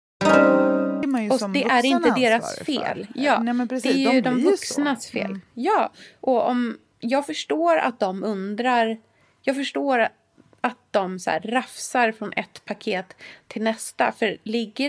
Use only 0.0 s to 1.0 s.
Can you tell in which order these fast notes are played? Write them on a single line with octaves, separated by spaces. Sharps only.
G3 D#4 C#4 C4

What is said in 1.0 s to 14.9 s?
är man ju som det vuxen är inte deras ansvarig för. fel. Ja, Nej, precis, det är ju de, så. vuxnas fel. Mm. Ja, och om, jag förstår att de undrar... Jag förstår att de så här rafsar från ett paket till nästa. För ligger